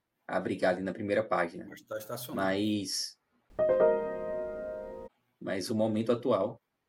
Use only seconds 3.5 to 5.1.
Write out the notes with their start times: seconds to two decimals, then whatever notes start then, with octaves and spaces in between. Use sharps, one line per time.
3.59 D#5
3.69 C5
3.80 A#4 D#5